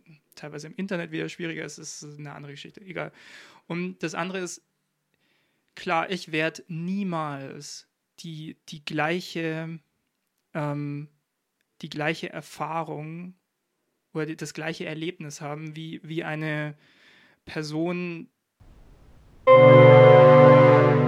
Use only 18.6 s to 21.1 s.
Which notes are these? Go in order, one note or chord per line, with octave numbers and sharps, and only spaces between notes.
B2 D3 C5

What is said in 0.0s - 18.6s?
teilweise im Internet wieder schwieriger ist, ist eine andere Geschichte. Egal. Und das andere ist, klar, ich werde niemals die, die gleiche, ähm, die gleiche Erfahrung oder die, das gleiche Erlebnis haben wie, wie eine Person,